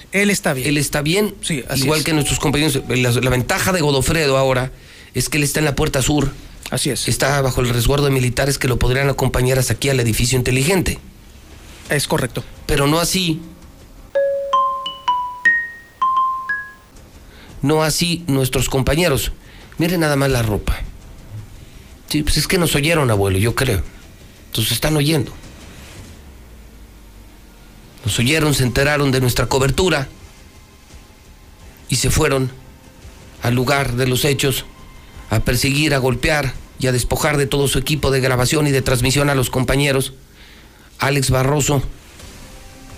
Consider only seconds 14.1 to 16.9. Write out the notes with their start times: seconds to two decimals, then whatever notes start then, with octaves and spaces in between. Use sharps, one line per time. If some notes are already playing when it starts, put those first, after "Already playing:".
14.15 C#5
14.53 C6
14.86 F#7
15.08 B5
15.45 A#6
16.02 C6
16.17 C6
16.49 G#6